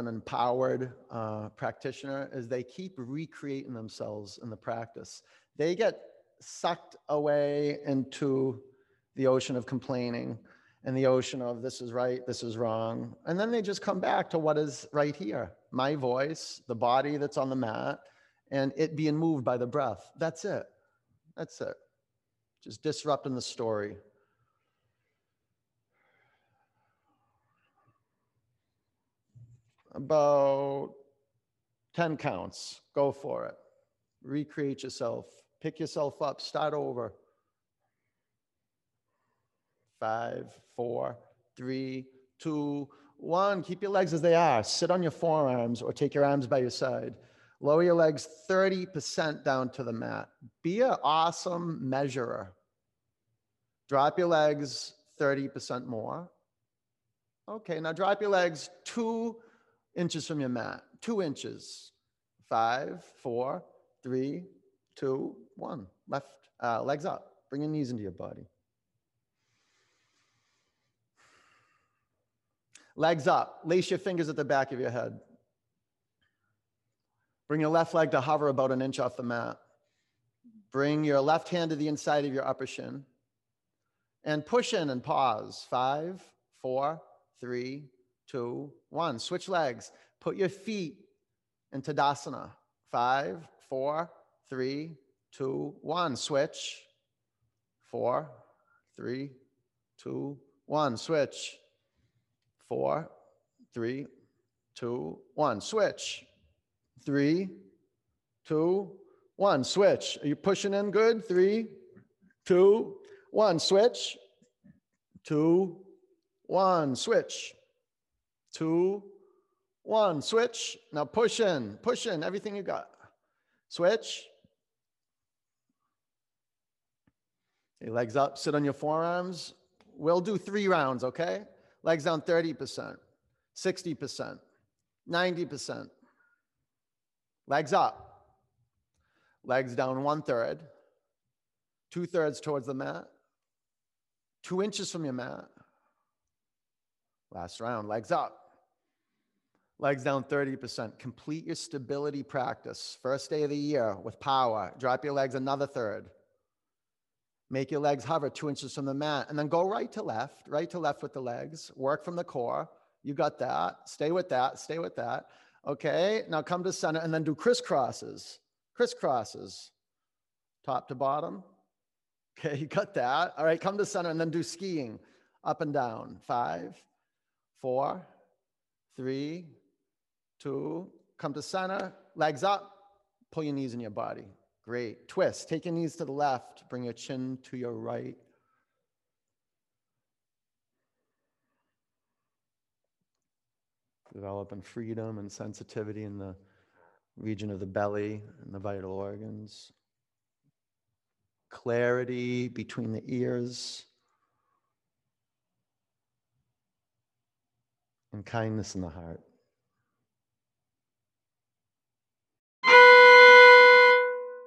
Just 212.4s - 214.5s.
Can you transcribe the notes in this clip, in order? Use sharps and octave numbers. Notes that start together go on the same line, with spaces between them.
B4 C6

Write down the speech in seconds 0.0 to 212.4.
empowered uh, practitioner: is they keep recreating themselves in the practice. They get sucked away into the ocean of complaining, and the ocean of this is right, this is wrong. And then they just come back to what is right here my voice, the body that's on the mat, and it being moved by the breath. That's it. That's it. Just disrupting the story. About 10 counts. Go for it. Recreate yourself. Pick yourself up. Start over. Five, four, three, two, one. Keep your legs as they are. Sit on your forearms or take your arms by your side. Lower your legs 30% down to the mat. Be an awesome measurer. Drop your legs 30% more. Okay, now drop your legs two inches from your mat. Two inches. Five, four, three, two, one. Left, uh, legs up. Bring your knees into your body. Legs up. Lace your fingers at the back of your head. Bring your left leg to hover about an inch off the mat. Bring your left hand to the inside of your upper shin. And push in and pause. Five, four, three, two, one. Switch legs. Put your feet in Tadasana. Five, four, three, two, one. Switch. Four, three, two, one. Switch. Four, three, two, one. Switch. Three, two, one. Switch. Are you pushing in good? Three, two, one. Switch. Two, one. Switch. Two, one. Switch. Now push in. Push in. Everything you got. Switch. Legs up. Sit on your forearms. We'll do three rounds, okay? Legs down 30%, 60%, 90%. Legs up. Legs down one third, two thirds towards the mat, two inches from your mat. Last round, legs up. Legs down 30%. Complete your stability practice. First day of the year with power. Drop your legs another third. Make your legs hover two inches from the mat and then go right to left, right to left with the legs. Work from the core. You got that. Stay with that. Stay with that. Okay. Now come to center and then do crisscrosses. Crisscrosses. Top to bottom. Okay. You got that. All right. Come to center and then do skiing up and down. Five, four, three, two. Come to center. Legs up. Pull your knees in your body. Great. Twist. Take your knees to the left. Bring your chin to your right. Developing freedom and sensitivity in the region of the belly and the vital organs. Clarity between the ears. And kindness in the heart.